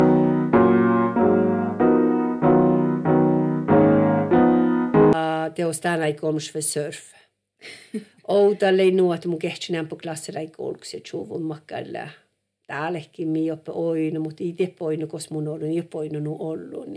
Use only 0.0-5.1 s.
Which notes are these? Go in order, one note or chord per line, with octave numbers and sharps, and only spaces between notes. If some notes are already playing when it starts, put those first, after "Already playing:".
Already playing: D#3 F#3 B3
A#2 F#3 A#3 C#4
G#2 F#3 A#3
F3 B3 D#4 F#4 A#4
D#3 F#3 B3 F4
D#3 F#3 B3
G#2 D#3 A#3 C#4
F3 B3 D#4
D#3 G#3 B3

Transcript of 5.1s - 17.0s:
teos täällä ei kolmus för surf. Oudalle ei nuo, että mun kehtsin ämpö klassera ei kolkuksi ja tjuvun makkailla. Täällekin mi jopa oinu, mutta ei te poinu, kos mun ollut, ei poinu nu ollun